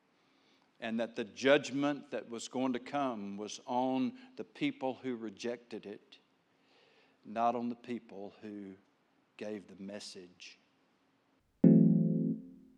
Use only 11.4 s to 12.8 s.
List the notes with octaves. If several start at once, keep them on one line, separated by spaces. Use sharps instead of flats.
E3 F#3 A3 C4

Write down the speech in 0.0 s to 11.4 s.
And that the judgment that was going to come was on the people who rejected it, not on the people who gave the message.